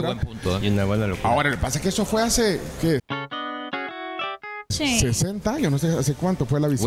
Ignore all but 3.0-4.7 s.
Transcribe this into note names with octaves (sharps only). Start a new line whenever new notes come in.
C#3 C#4 A4
B3 D4 D#5
C#4 F#4 G#4
E4 F#4
G4 D5 E5
G#4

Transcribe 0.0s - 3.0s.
buen punto. ¿eh? Y una buena locura. Ahora, lo que pasa es que eso fue hace, ¿qué?